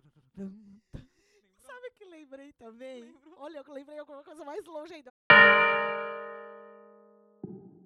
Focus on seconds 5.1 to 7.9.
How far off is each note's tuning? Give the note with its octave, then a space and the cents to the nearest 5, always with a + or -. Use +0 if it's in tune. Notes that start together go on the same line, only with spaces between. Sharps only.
G#3 +0 A#4 -15 D5 +0